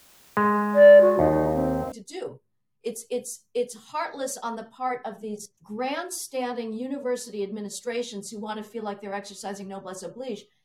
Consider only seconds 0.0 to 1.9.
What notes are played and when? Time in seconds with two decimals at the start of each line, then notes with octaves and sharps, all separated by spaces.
0.37 G#3
0.74 D5
1.01 F#4
1.19 D#2 D#4
1.54 C4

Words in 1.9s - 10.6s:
to do it's it's it's heartless on the part of these grandstanding university administrations who want to feel like they're exercising noblesse oblige.